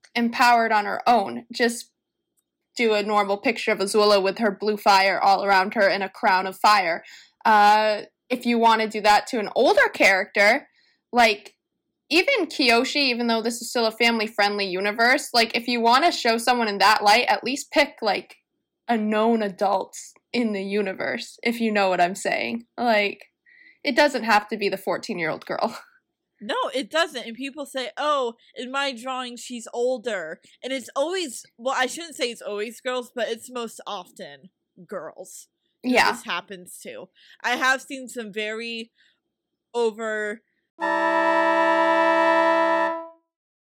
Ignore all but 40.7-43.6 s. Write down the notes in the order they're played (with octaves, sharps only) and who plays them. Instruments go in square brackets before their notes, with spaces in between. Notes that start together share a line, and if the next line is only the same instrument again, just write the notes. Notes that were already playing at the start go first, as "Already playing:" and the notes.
[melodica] G3 A5 A#5 [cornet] E4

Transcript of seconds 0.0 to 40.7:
empowered on her own. Just do a normal picture of Azula with her blue fire all around her and a crown of fire. Uh, if you want to do that to an older character, like even Kyoshi, even though this is still a family friendly universe, like if you want to show someone in that light, at least pick like a known adult in the universe, if you know what I'm saying. Like, it doesn't have to be the 14 year old girl. No, it doesn't. And people say, oh, in my drawing, she's older. And it's always, well, I shouldn't say it's always girls, but it's most often girls. Yeah. This happens too. I have seen some very over